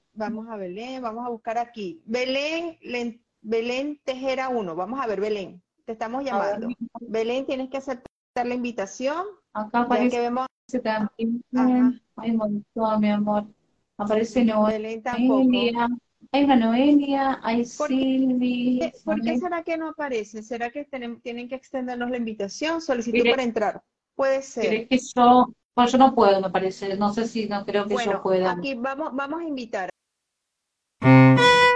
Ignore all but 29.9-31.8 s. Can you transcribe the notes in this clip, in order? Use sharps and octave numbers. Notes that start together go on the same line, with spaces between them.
C3
B4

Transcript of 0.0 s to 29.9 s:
Vamos a Belén, vamos a buscar aquí. Belén, Belén Tejera 1, vamos a ver Belén, te estamos llamando. Belén, tienes que aceptar la invitación. Acá aparece que vemos. También. Hay un montón, mi amor. Aparece Noelia. Hay una Noelia, hay Silvi. ¿Por qué será que no aparece? ¿Será que tienen, que extendernos la invitación? Solicitud para entrar. Puede ser. que yo, yo no puedo, me parece. No sé si no creo que yo pueda. Aquí vamos, vamos a invitar.